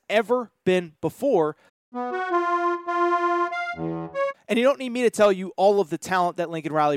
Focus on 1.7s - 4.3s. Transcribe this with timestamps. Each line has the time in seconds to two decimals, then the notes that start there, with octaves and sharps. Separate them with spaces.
1.94 B3
2.12 F#4
2.31 F4
2.87 F4
3.51 F5
3.75 E2
4.14 C#5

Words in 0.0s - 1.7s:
ever been before.